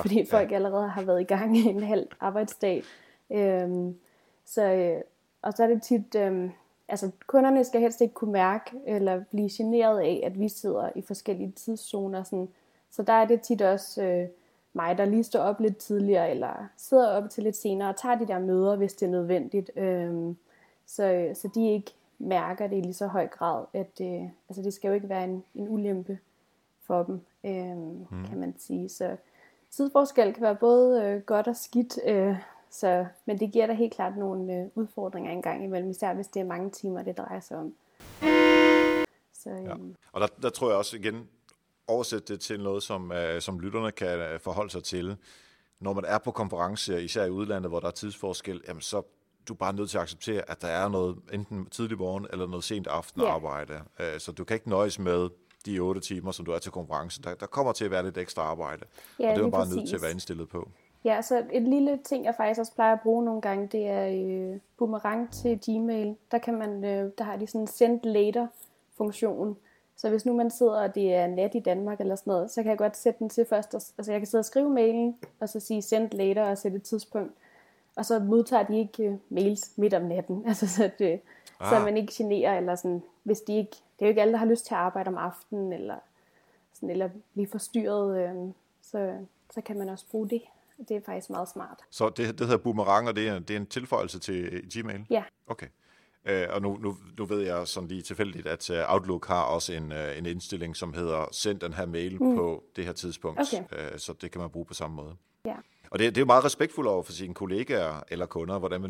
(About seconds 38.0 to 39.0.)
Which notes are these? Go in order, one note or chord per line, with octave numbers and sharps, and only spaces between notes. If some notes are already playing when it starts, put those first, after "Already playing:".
D#4 F4 B4